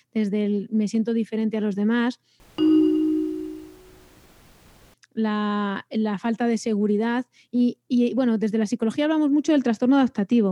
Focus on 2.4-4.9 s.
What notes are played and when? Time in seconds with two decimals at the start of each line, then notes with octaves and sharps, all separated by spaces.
2.58 D#4 F#4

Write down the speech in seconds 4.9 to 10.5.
la, falta de seguridad y, y, bueno, desde la psicología hablamos mucho del trastorno adaptativo.